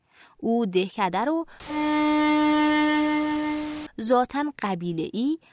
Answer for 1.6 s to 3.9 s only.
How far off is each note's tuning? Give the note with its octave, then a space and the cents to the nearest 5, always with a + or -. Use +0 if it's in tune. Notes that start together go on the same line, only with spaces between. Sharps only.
D4 +45